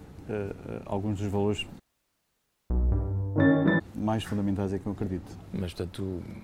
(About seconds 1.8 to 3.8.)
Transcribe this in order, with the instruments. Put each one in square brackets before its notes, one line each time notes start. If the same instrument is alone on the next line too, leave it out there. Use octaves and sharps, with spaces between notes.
[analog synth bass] B1
G2
[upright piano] D#3 C#4 A6
[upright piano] E3 A6 [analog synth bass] G3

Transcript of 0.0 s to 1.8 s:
uh, alguns dos valores